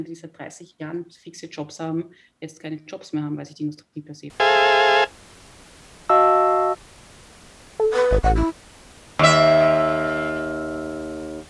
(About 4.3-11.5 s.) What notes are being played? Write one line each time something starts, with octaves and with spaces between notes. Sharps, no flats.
G#4 A4 C5 E5 F5 G#5
F#4 D#5 F5 A5 E6
A4
B4
G#1
A1 F#5
E4
D#2 E5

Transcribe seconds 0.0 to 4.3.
die seit 30 Jahren fixe Jobs haben, jetzt keine Jobs mehr haben, weil sich die Industrie per se